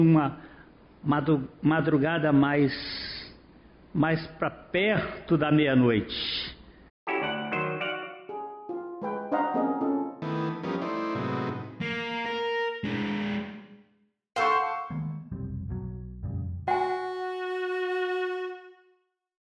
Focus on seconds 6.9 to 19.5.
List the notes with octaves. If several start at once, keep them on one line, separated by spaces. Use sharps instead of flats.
C#4 E4 F#4 G4 A4
D2 D5 F#5
D#3 F#3 C5
F#4 D5 F5 F#5
G#4
F4
G#3 B4 G5
D4 C5 D#5 F5 F#5 A#5
A#3 C4 C#4 G#4 A#4 D#5
C#4 F4 A4
D#3 E3 A3 B3
F3 G3 A#3 B3 C#4 D#4
A3 D#4 E4 C5 D5
A2 C3 F#3 G#3 B3 D#4
A#3
A#4
G#3 D4
A4 C5 F5 F#5 C#6
D#3 G#3 A#3 B3
F1 B1 G3 C4
B1 B2 F#3
F2 A#2 C#3 G3
F#4 F#5 G#5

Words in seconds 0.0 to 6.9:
uma madrugada mais, mais para perto da meia-noite.